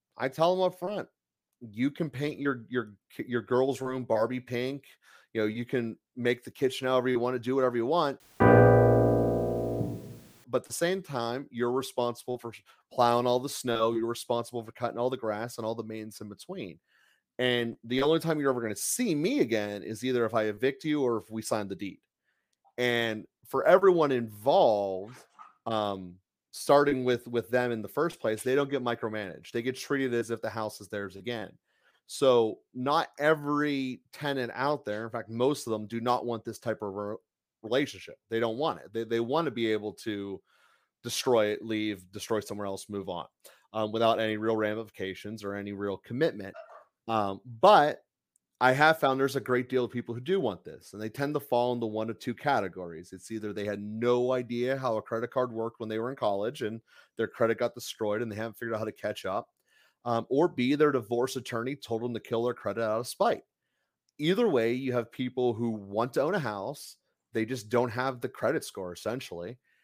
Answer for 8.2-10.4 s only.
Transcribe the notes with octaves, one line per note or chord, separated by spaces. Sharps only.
A#1 B3 G4